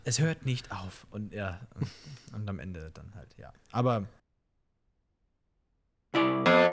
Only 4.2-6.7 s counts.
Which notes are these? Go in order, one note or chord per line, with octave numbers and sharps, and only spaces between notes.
C2 E4 D5
F2 B3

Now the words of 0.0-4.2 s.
Es hört nicht auf. Und ja, und am Ende dann halt, ja. Aber.